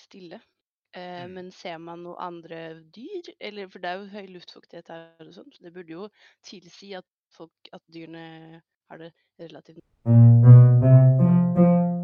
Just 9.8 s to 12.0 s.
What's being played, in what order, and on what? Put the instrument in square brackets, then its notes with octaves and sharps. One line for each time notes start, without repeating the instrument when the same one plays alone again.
[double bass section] A#2
B2
C3
F3
F3